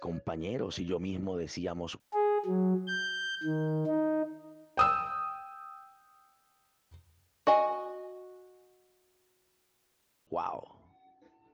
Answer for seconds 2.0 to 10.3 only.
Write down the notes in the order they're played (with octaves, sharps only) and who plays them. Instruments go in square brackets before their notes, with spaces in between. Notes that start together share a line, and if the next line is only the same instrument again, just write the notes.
[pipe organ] G#4
F#3
G6
D#3
D#4
[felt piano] G5 D#6 E6
[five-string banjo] F#4 D#5 G#5